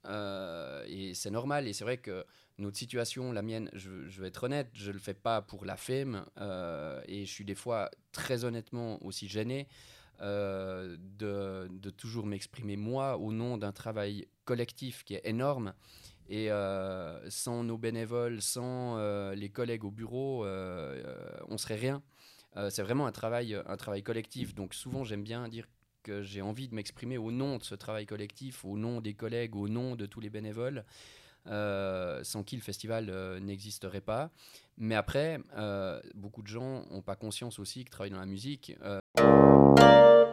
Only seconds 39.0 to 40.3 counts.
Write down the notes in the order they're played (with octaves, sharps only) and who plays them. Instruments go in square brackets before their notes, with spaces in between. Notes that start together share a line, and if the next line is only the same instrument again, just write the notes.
[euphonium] C#2 [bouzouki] A#2
[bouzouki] A#3 D5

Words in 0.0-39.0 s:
Euh, et c'est normal, et c'est vrai que notre situation, la mienne, je, vais être honnête, je ne le fais pas pour la fame, euh, et je suis des fois très honnêtement aussi gêné. de, de, toujours m'exprimer moi au nom d'un travail collectif qui est énorme et euh, sans nos bénévoles, sans euh, les collègues au bureau, euh, on serait rien. c'est vraiment un travail, un travail collectif. Donc souvent, j'aime bien dire que j'ai envie de m'exprimer au nom de ce travail collectif, au nom des collègues, au nom de tous les bénévoles. sans qui le festival n'existerait pas. Mais après, beaucoup de gens n'ont pas conscience aussi que travailler dans la musique,